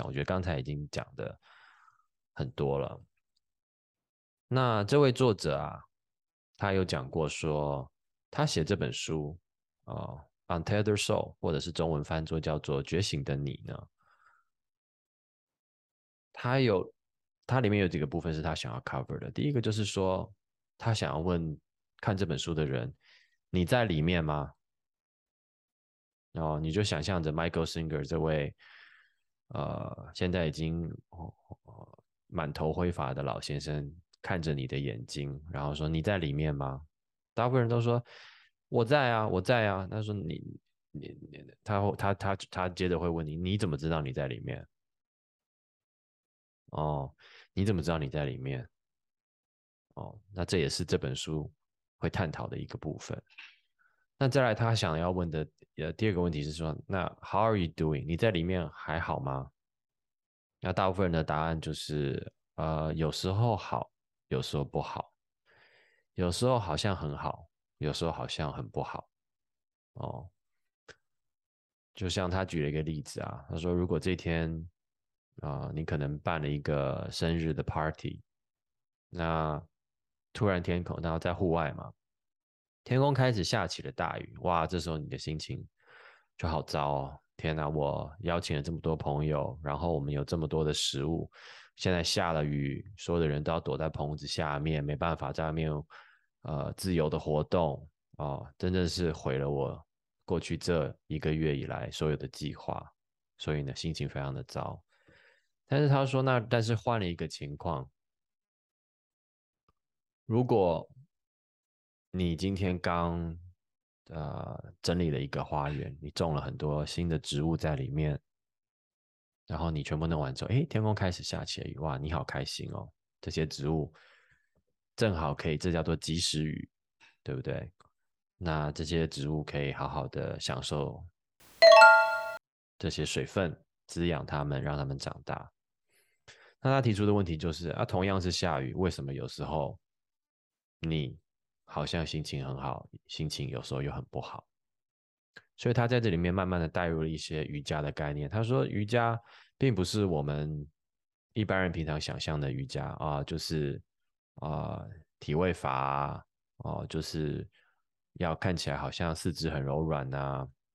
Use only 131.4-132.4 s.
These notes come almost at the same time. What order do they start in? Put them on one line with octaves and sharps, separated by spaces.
E5 D#5 C#6 A5 F6